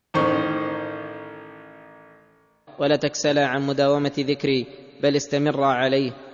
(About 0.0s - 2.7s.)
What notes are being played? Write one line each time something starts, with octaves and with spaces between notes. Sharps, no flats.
A1 D#3 C5 C#6